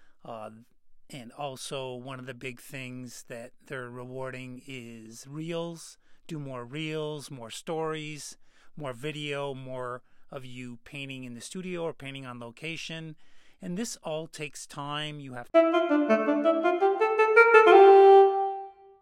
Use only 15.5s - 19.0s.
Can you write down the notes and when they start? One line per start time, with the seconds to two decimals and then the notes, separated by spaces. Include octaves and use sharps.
15.54 E4
15.73 F4
15.90 D4
16.09 A3
16.27 D4
16.45 E4
16.64 F4
16.81 G4
17.01 A4
17.19 A4
17.36 A#4
17.54 A4
17.67 F4
17.72 G4